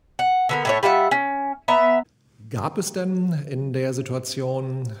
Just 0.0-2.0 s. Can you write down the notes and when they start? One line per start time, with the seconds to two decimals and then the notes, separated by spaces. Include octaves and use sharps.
0.19 F#5
0.49 D3 B3 A#4
0.65 A2 A3 C#5
0.83 G3 F4 E5 F#5
1.11 C#4
1.68 B3 E5 A#5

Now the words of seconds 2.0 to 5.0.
Gab es denn in der Situation,